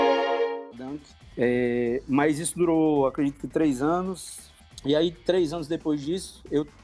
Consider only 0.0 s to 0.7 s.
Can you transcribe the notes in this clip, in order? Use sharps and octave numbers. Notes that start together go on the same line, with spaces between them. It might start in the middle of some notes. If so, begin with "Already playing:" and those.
Already playing: C#4 F4 G#4 A#4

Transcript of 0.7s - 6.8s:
Dunk. É, mas isso durou, acredito que três anos. E aí, três anos depois disso, eu